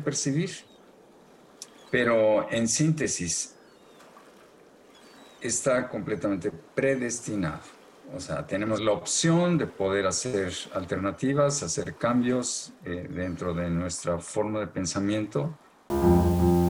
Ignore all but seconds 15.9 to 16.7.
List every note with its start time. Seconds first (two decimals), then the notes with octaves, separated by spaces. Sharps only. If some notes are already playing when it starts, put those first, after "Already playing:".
Already playing: C#2
16.02 F2
16.21 F2
16.39 F2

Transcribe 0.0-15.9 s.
percibir, pero en síntesis está completamente predestinado. O sea, tenemos la opción de poder hacer alternativas, hacer cambios eh, dentro de nuestra forma de pensamiento,